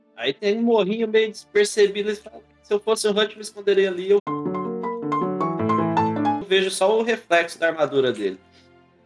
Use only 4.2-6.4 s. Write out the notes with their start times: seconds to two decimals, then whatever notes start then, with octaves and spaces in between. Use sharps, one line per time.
4.27 D3 C6
4.45 F#3
4.54 C6
4.65 A#3
4.83 A#3 B5
5.02 D3
5.12 C6
5.21 F#3
5.40 E3 C#6
5.59 A2
5.69 C6
5.78 E3
5.97 A2 A5
6.16 D4
6.25 G#5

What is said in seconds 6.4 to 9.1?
vejo só o reflexo da armadura dele.